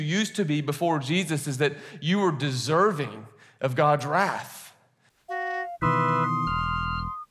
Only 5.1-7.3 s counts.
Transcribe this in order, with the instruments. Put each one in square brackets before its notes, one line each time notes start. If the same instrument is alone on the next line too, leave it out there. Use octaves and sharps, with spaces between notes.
[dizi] F#4 [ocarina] F5
[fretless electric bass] B2 D#3 E3 [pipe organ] B4 E5 [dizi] C6 [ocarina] D#6
[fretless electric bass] E1 [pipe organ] F6